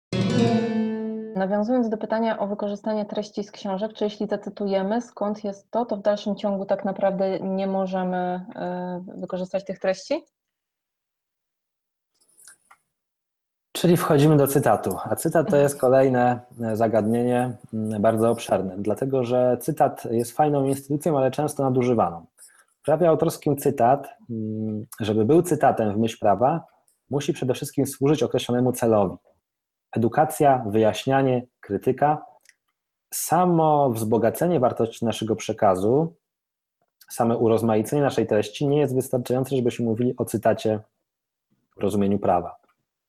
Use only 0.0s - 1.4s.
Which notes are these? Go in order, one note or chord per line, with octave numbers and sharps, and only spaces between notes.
F#3
E3
B3
A#3
A3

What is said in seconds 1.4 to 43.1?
Nawiązując do pytania o wykorzystanie treści z książek, czy jeśli zacytujemy, skąd jest to, to w dalszym ciągu tak naprawdę nie możemy e, wykorzystać tych treści? Czyli wchodzimy do cytatu. A cytat to jest kolejne e, zagadnienie mm, bardzo obszerne, dlatego że cytat jest fajną instytucją, ale często nadużywaną. W prawie autorskim cytat, mm, żeby był cytatem w myśl prawa, musi przede wszystkim służyć określonemu celowi edukacja, wyjaśnianie, krytyka, samo wzbogacenie wartości naszego przekazu, same urozmaicenie naszej treści nie jest wystarczające, żebyśmy mówili o cytacie w rozumieniu prawa.